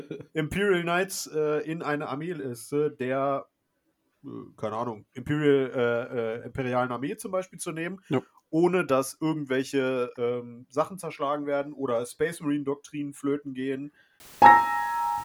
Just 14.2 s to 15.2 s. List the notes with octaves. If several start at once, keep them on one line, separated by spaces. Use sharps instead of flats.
G#5 A#5 E6 A#6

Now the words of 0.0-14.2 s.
Imperial Knights äh, in eine Armeeliste der, äh, keine Ahnung, Imperial, äh, äh, imperialen Armee zum Beispiel zu nehmen, Ja. Ohne dass irgendwelche ähm, Sachen zerschlagen werden oder Space Marine Doktrinen flöten gehen